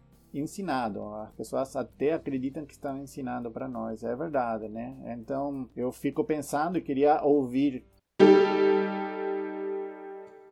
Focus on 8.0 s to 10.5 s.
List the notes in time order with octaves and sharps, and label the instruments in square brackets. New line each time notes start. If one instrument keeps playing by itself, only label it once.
[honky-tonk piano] G3 D#4 G4 A4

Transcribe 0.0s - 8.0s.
ensinado. As pessoas até acreditam que estão ensinando para nós, é verdade, né? Então eu fico pensando e queria ouvir